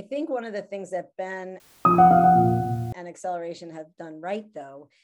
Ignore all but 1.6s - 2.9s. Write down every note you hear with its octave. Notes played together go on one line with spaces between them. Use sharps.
F3 D#6
F#5
F3 F5
F#5
A#2
A#2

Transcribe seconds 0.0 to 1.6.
think one of the things that Ben